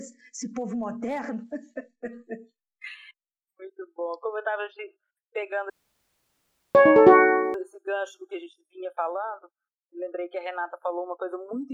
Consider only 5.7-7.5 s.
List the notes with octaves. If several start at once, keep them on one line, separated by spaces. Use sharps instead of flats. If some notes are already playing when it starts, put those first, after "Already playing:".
C#5
D#4
A4
F#4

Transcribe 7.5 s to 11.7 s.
esse gancho do que a gente vinha falando, lembrei que a Renata falou uma coisa muito